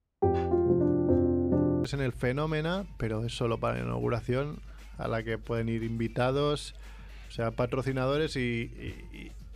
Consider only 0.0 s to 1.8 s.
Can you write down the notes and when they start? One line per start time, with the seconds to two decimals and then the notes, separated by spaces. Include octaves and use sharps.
0.22 F2 G4
0.51 F4
0.66 C3 F3
0.80 D4
1.08 F2 C4
1.52 C3 F3 D4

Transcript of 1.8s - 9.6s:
es en el Fenómena, pero es solo para la inauguración a la que pueden ir invitados, o sea, patrocinadores y,